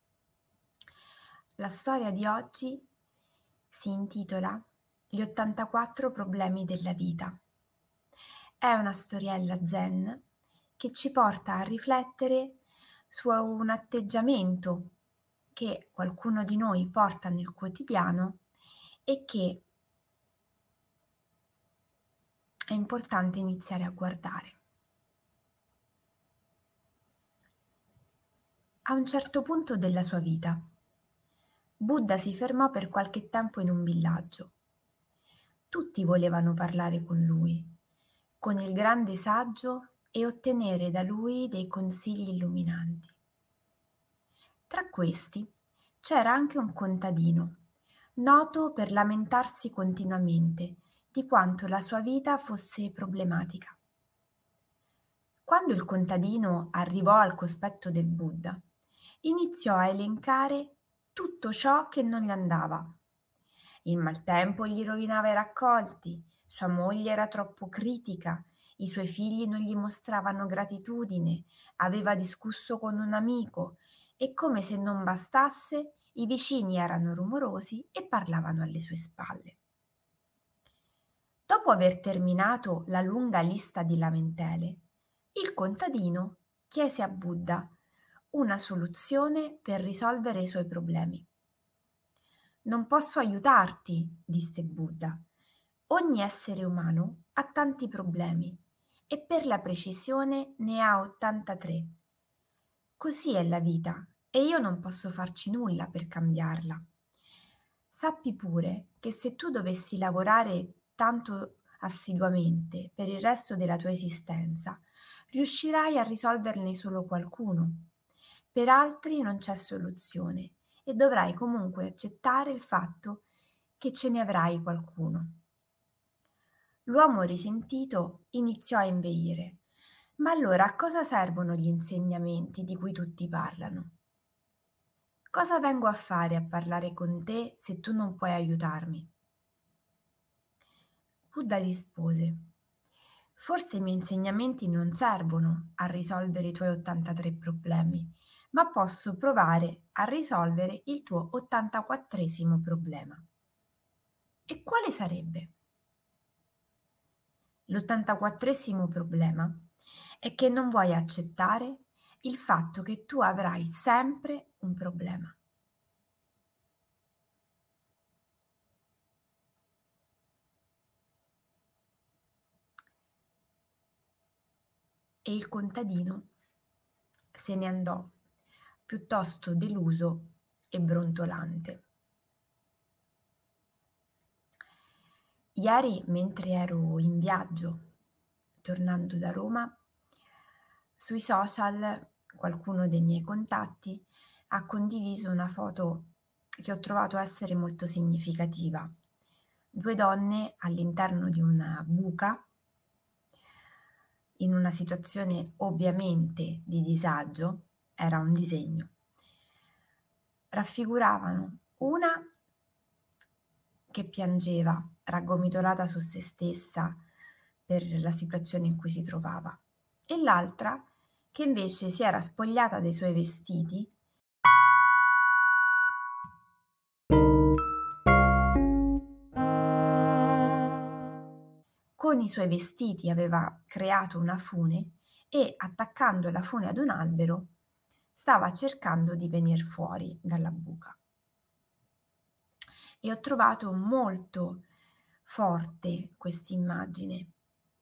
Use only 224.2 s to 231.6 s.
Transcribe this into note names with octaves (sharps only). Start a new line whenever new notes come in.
B5 C#6 F#6
C2 D3 D#4 A#4 B5
E6
C2 F5 C#6 F6 C7
G1 C#4
D#3 C4